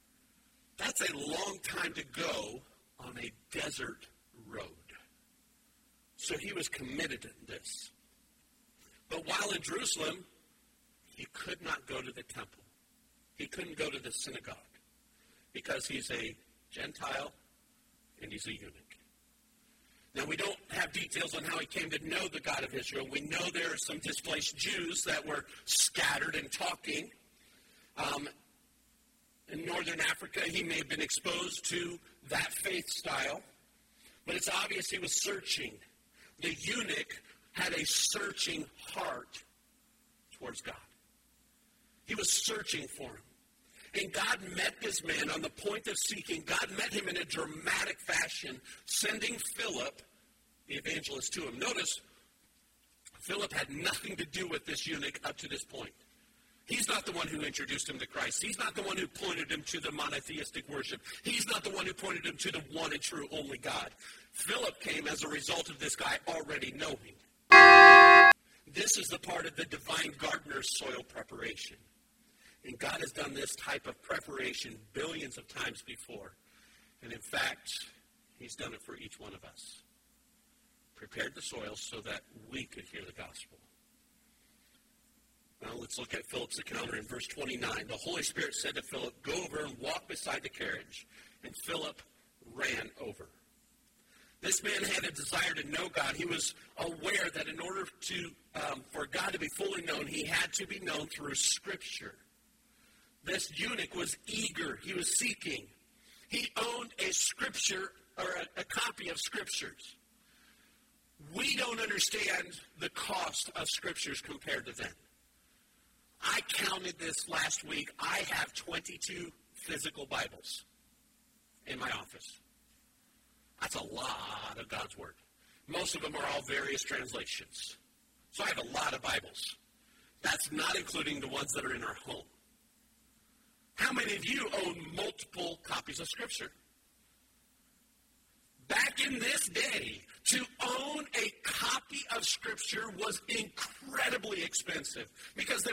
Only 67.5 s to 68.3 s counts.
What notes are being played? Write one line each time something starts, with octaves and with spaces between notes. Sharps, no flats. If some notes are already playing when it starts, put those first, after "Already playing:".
F4 G4 C#6 G#6 C7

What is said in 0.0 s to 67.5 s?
That's a long time to go on a desert road. So he was committed to this. But while in Jerusalem, he could not go to the temple. He couldn't go to the synagogue because he's a Gentile and he's a eunuch. Now, we don't have details on how he came to know the God of Israel. We know there are some displaced Jews that were scattered and talking. Um, in northern Africa, he may have been exposed to that faith style, but it's obvious he was searching. The eunuch had a searching heart towards God. He was searching for him. And God met this man on the point of seeking. God met him in a dramatic fashion, sending Philip, the evangelist, to him. Notice, Philip had nothing to do with this eunuch up to this point. He's not the one who introduced him to Christ. He's not the one who pointed him to the monotheistic worship. He's not the one who pointed him to the one and true only God. Philip came as a result of this guy already knowing.